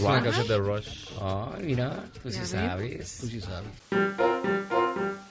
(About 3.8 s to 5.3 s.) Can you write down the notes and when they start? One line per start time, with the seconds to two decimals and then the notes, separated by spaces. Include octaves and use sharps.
3.92 G3
4.18 C4 F4 A#4
4.44 G3
4.70 C4 F4 A#4
4.96 G3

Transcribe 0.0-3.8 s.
una Rush. canción de Rush. Ay, mira, tú sí sabes. Tú sí sabes.